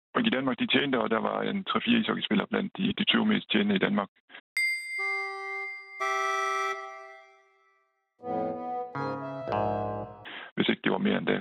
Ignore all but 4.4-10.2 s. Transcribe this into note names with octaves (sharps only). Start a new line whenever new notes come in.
C7
G4
G4 E5 D6
F2 A2 B3
B3
G#2 C#3 A#3 G#5
E5
A#1 G#2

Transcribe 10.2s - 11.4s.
hvis ikke det var mere end det.